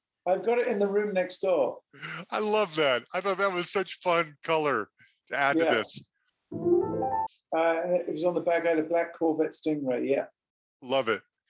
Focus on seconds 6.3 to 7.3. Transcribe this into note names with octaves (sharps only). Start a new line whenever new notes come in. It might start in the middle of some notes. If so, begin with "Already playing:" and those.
A2 E3 A3 E4
F4
G4
A2 E3 A3 A4
C5
G5
A5